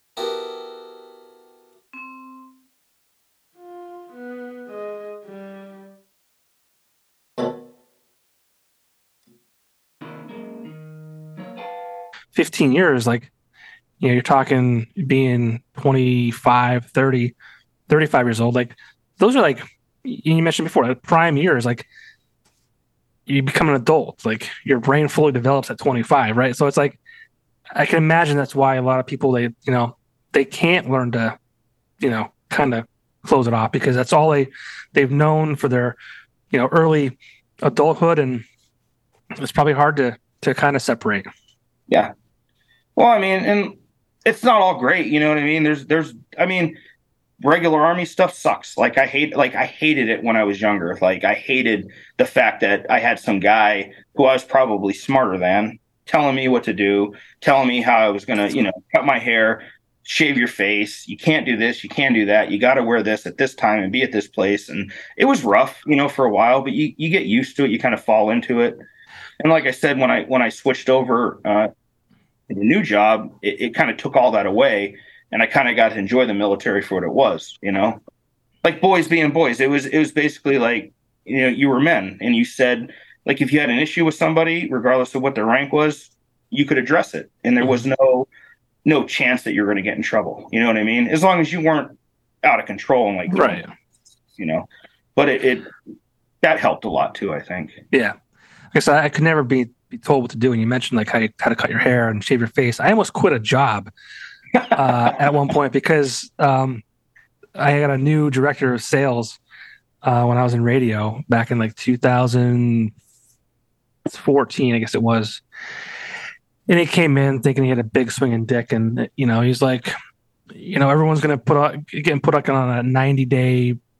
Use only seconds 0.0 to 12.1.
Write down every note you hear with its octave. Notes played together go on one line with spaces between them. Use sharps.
B3 E4 F#4 G4 A4 A#4
C4
F4
B3
G#3 D#5
G3
D#2 B2 F#4 A4 C#5 B5
C3 D#3 A#3 D4 E4
F#2 F3 G#3 A#3
D#3
F#3 A#3 C#5
B4 F5 G5 A5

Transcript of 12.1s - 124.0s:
15 years like you know you're talking being 25 30 35 years old, like those are like you mentioned before, like prime years, like you become an adult, like your brain fully develops at 25, right? So it's like I can imagine that's why a lot of people they you know they can't learn to you know kind of close it off because that's all they they've known for their you know early adulthood and it's probably hard to to kind of separate. Yeah. Well, I mean, and it's not all great, you know what I mean? There's there's I mean, regular army stuff sucks. Like I hate like I hated it when I was younger. Like I hated the fact that I had some guy who I was probably smarter than telling me what to do, telling me how I was going to, you know, cut my hair, shave your face. You can't do this, you can't do that. You got to wear this at this time and be at this place and it was rough, you know, for a while, but you you get used to it, you kind of fall into it. And like I said when I when I switched over uh the new job, it, it kind of took all that away and I kind of got to enjoy the military for what it was, you know, like boys being boys. It was it was basically like you know you were men, and you said like if you had an issue with somebody, regardless of what their rank was, you could address it, and there was mm-hmm. no no chance that you're going to get in trouble. You know what I mean? As long as you weren't out of control and like right, you know. But it, it that helped a lot too. I think. Yeah, I guess I, I could never be be told what to do. And you mentioned like how you, how to cut your hair and shave your face. I almost quit a job uh, at one point because um, I got a new director of sales uh, when I was in radio back in like 2014, I guess it was. And he came in thinking he had a big swinging dick, and you know he's like, you know, everyone's gonna put out getting put like on a 90 day